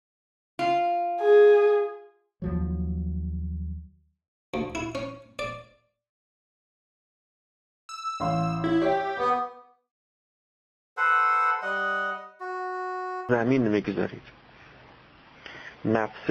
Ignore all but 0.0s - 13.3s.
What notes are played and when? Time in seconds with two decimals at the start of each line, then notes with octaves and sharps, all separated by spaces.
0.59 F4
1.21 G#4
2.42 D#2 F3 F#3
4.54 D2
4.75 E4
4.95 C#4
5.39 D5
7.89 E6
8.20 A1 F5 C6
8.64 E4
8.82 G4 C#5 E5 G5
9.17 B3 D6
10.97 A4 B4 C5 F#5
11.62 G3 D#5 F#5
12.40 F#4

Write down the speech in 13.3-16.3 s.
زمین می‌گذارید. نفس